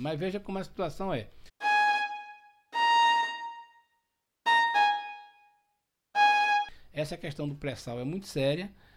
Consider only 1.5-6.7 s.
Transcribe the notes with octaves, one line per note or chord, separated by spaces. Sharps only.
G#5
A#5
A#5
G#5
G#5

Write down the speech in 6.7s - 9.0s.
Essa questão do pré-sal é muito séria